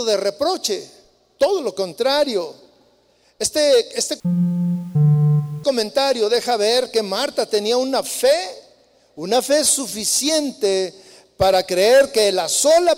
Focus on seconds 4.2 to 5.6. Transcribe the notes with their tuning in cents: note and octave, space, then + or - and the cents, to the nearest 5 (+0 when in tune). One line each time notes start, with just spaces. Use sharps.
F3 +5
D3 +25